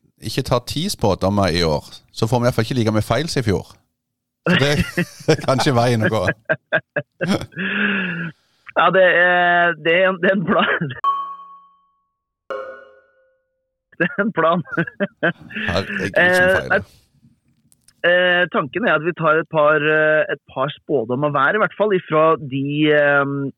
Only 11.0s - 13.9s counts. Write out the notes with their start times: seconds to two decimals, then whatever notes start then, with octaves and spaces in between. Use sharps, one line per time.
11.04 C#6
12.50 C5